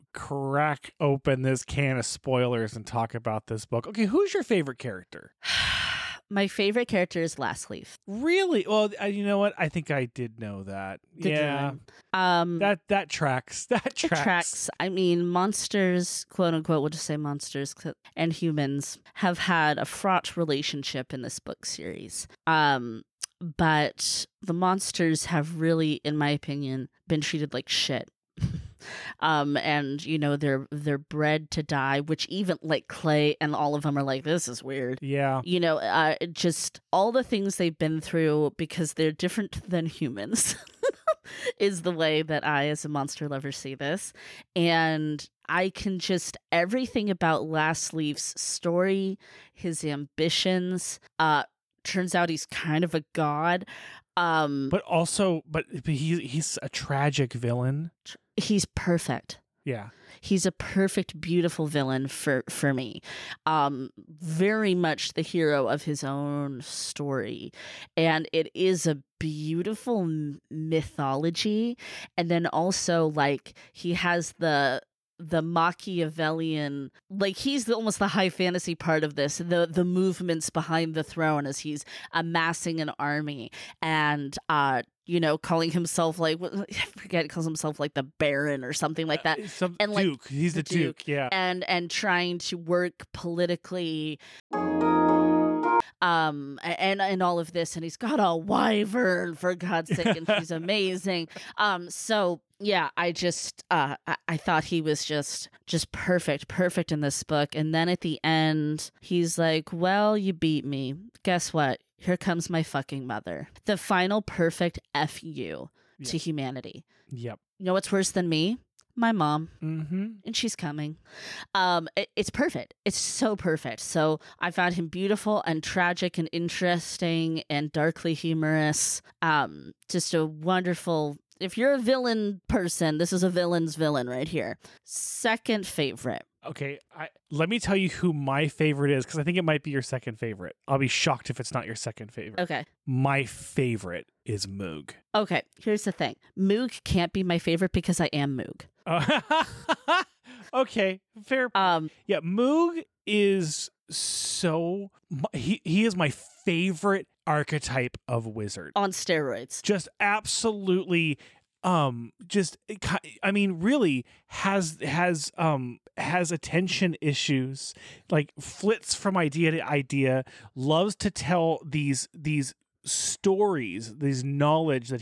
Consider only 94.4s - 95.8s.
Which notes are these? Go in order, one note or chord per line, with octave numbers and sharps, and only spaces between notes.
F2 F3 A#3 D#4 G#4 C#5
A#4 D#5
G#4 C#5
F4 A#4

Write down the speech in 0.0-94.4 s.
crack open this can of spoilers and talk about this book. Okay, who's your favorite character? My favorite character is Lastleaf. Really? Well, you know what? I think I did know that. Did yeah. Um, that that tracks. That tracks. tracks. I mean, monsters, quote unquote, we'll just say monsters and humans have had a fraught relationship in this book series. Um, but the monsters have really, in my opinion, been treated like shit. um and you know they're they're bred to die which even like clay and all of them are like this is weird Yeah. you know uh, just all the things they've been through because they're different than humans is the way that i as a monster lover see this and i can just everything about last leaf's story his ambitions uh turns out he's kind of a god. Um But also, but, he, he's a tragic villain. he's perfect. Yeah. he's a perfect beautiful villain for for me. Um very much the hero of his own story. And it is a beautiful mythology. And then also like he has the the Machiavellian, like he's the, almost the high fantasy part of this. The the movements behind the throne as he's amassing an army and uh you know calling himself like I forget calls himself like the Baron or something like that Some and, like, Duke. He's the, Duke. Duke. Yeah. and and trying to work politically